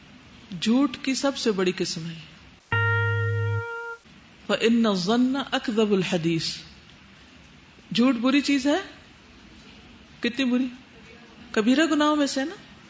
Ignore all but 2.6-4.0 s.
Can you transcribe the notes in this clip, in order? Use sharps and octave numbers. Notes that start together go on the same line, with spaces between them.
G#2 A#4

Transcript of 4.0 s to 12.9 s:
فان الظن اکذب الحدیث جھوٹ بری چیز ہے؟ کتنی بری کبیرہ گناہوں میں سے نا؟